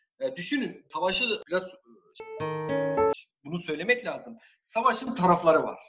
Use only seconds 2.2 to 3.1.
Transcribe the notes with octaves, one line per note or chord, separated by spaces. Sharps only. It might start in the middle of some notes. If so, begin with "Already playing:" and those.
Already playing: A4
D#3
C#4
A4